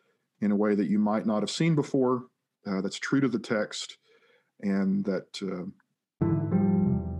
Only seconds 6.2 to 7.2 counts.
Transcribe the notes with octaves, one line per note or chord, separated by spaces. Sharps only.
G#2 D3 E3
F3 G3
E2 C3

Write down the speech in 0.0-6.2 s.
in a way that you might not have seen before uh, that's true to the text and that uh,